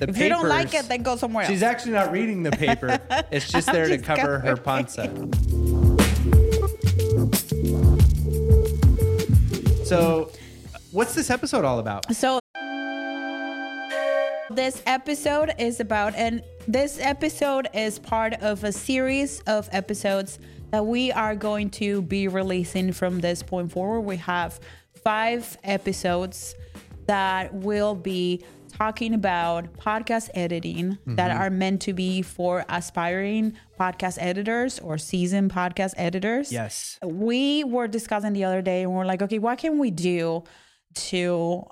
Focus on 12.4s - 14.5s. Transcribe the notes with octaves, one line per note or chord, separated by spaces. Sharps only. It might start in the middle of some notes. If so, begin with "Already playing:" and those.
C#4 E4 G5
C#5 D#5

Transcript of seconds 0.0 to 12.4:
The if you don't like it, then go somewhere else. She's actually not reading the paper. It's just there to cover her panza. So, what's this episode all about? So